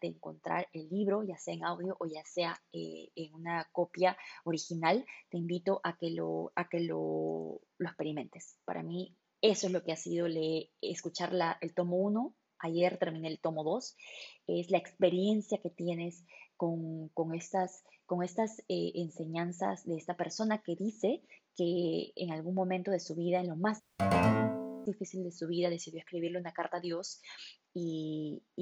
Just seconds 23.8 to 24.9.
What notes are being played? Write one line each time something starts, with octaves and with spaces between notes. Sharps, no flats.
G2
F2
A2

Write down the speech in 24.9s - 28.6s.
difícil de su vida, decidió escribirle una carta a Dios y,